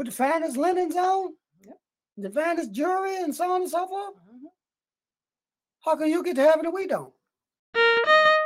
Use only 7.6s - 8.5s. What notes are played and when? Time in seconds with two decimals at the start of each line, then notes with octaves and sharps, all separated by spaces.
7.76 A#4
8.07 D#5